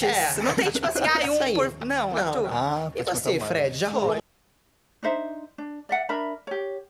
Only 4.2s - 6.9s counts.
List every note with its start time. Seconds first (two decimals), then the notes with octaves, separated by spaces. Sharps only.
5.03 D4 D#4 C5 E5
5.58 D4
5.89 D5 E5 F#5
6.09 D4 A#4 E5 B5
6.47 G4 C#5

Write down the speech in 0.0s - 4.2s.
É. Não tem tipo assim, Isso um por... Não, é Não, não. Ah, E você. Fred, já rolou Pode.